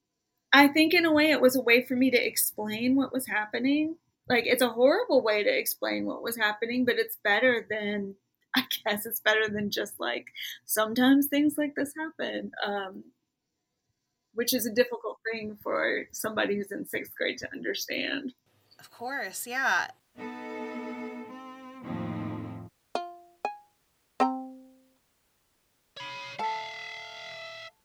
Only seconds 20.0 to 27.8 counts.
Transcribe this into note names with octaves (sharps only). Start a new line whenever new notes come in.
B3 D#4 A4
C4
F2 A2 D#3 F3 A#3 C4
F4
G#5
C4 G5 A#5
C#5 B5
A4 E5 F5 A5